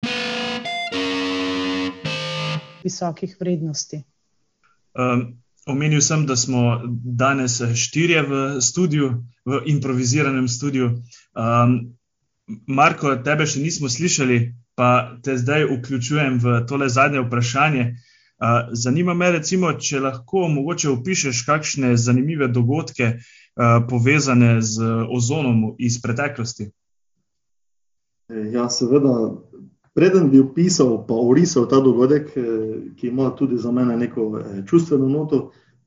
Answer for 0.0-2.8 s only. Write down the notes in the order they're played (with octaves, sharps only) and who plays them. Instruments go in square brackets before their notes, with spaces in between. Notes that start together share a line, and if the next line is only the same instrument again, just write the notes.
[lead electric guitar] A#3 B4
F5
C#4 A#4
D#3 C5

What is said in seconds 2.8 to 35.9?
visokih vrednosti. omenil sem, da smo danes štirje v studiu, v improviziranem studiu. Marko, tebe še nismo slišali, pa te zdaj vključujem v tole zadnje vprašanje. zanima me recimo, če lahko mogoče opišeš kakšne zanimive dogodke, povezane z ozonom iz preteklosti. Ja, seveda. Preden bi opisal pa orisal ta dogodek, ki ima tudi za mene neko čustveno noto,